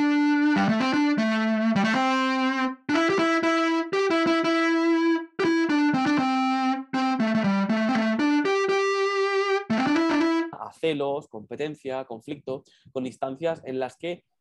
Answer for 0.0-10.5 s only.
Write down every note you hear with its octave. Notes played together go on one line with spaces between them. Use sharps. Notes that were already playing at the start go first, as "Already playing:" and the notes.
Already playing: D4
G3
A3
C4
D4
A3
G3
A3
C4
D4
E4
G4
E4
E4
G4
E4
E4
E4
G4
E4
D4
C4
D4
C4
C4
A3
A3
G3
A3
C4
A3
D4
G4
G4
A3
C4
D4
E4
D4
E4